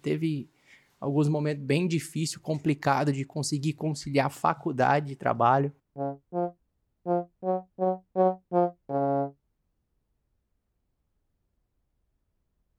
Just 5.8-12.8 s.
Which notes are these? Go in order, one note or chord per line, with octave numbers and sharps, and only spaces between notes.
C#3
F3
F3
F#3
F#3
F#3
F3
C#3